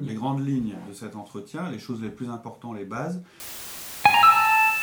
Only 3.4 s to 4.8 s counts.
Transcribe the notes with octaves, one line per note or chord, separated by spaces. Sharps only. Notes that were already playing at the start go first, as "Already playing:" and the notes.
G#5
A#5
E6
A5